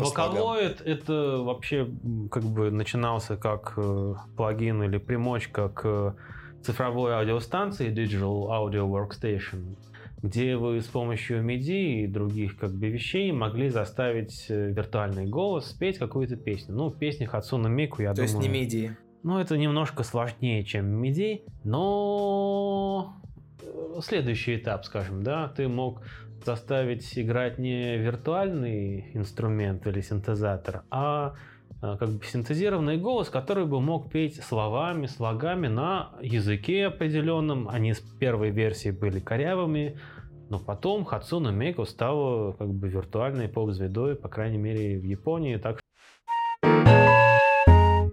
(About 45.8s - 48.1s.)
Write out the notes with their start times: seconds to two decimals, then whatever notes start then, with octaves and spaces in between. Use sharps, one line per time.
46.29 A#5
46.63 D#3 F3 A#3 A4
46.86 E2 A#2 G#3 C#5 A5
47.07 B5
47.67 F2 G#3 A#5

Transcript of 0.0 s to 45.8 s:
Vocaloid это вообще как бы начинался как э, плагин или примочка к цифровой аудиостанции Digital Audio Workstation, где вы с помощью MIDI и других как бы вещей могли заставить э, виртуальный голос спеть какую-то песню. Ну, песни Хацуна Мику, я То есть думаю... не MIDI. Ну, это немножко сложнее, чем MIDI, но э, следующий этап, скажем, да, ты мог заставить играть не виртуальный инструмент или синтезатор, а как бы синтезированный голос, который бы мог петь словами, слогами на языке определенном. Они с первой версии были корявыми, но потом Хацуна Мейко стала как бы виртуальной поп-звездой, по крайней мере, в Японии, так